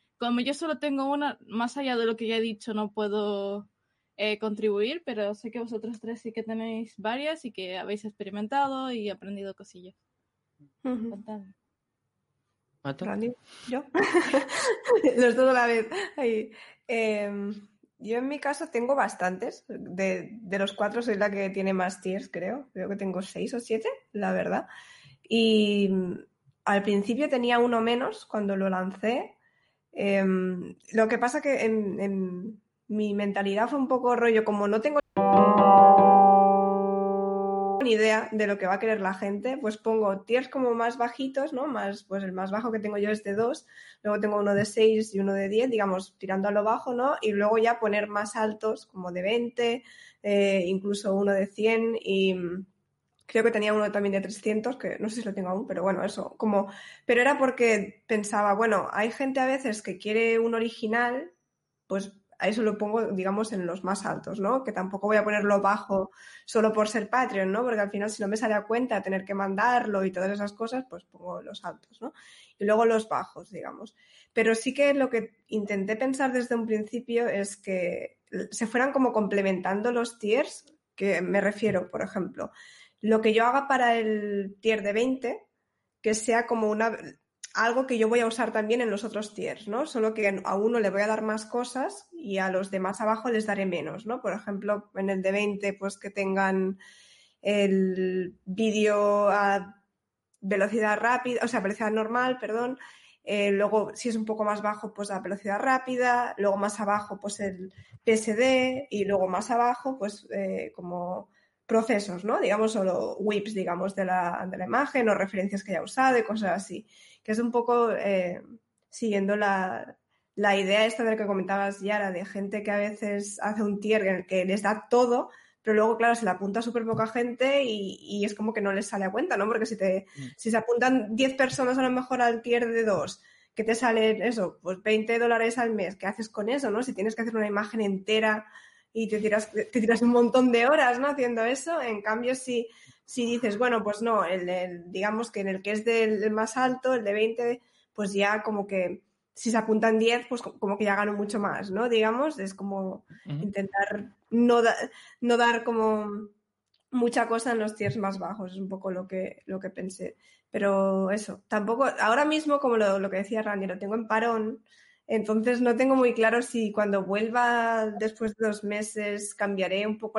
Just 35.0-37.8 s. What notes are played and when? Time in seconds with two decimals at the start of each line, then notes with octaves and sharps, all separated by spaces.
35.17 G3
35.33 G3 G#3
35.58 G3
35.77 G#3
35.98 G3